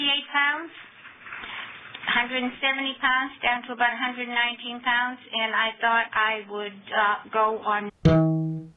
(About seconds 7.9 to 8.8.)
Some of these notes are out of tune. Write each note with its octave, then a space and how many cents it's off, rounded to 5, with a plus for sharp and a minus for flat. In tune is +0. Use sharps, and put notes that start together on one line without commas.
D#3 +45